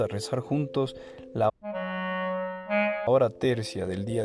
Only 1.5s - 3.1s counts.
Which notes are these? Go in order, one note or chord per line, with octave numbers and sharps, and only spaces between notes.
G#3
F#3
G#3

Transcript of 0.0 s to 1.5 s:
a rezar juntos la